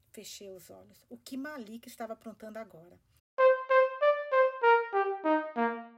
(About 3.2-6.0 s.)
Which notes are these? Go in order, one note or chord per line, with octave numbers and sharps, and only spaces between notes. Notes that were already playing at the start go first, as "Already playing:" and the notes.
C5
C5
D5
C5
A#4
G4
D#4
A#3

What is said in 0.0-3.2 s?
Fechei os olhos. O que Malik estava aprontando agora?